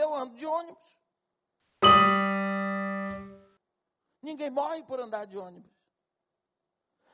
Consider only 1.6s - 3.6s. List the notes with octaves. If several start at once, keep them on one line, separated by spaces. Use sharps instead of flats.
G3 D#6 F#7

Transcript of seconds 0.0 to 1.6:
Eu ando de ônibus.